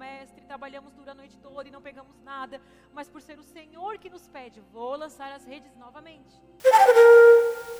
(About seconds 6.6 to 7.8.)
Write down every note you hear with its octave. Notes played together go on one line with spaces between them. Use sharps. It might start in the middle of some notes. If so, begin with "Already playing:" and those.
C5
A5
G5
B4
A#4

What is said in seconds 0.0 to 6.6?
Mestre, trabalhamos durante a noite toda e não pegamos nada, mas por ser o Senhor que nos pede, vou lançar as redes novamente.